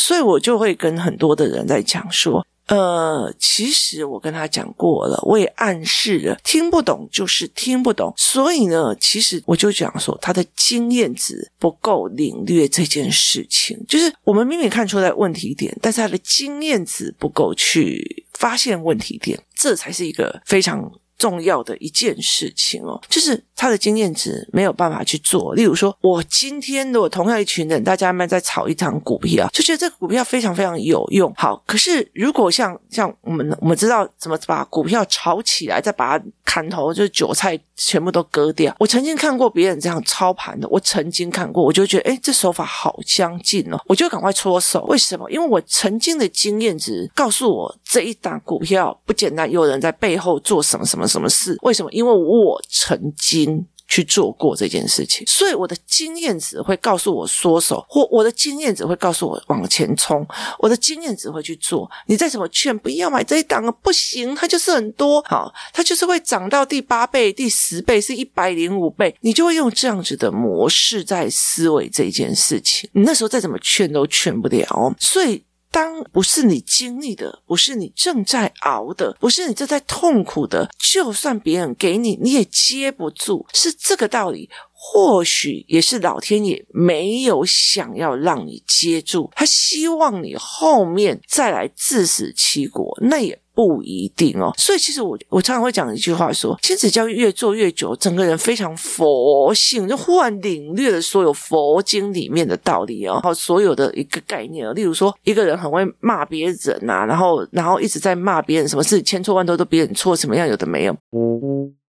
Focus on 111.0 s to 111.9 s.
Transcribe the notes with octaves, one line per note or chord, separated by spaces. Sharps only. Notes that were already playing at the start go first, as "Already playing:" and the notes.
A#2
C#3